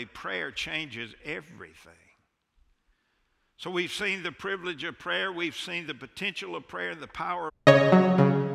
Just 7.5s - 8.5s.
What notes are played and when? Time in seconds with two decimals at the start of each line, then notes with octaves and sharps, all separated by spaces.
7.67 C#3 C#5 D#5
7.92 F#3
8.18 C#3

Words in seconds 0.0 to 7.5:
Prayer changes everything. So we've seen the privilege of prayer, we've seen the potential of prayer, the power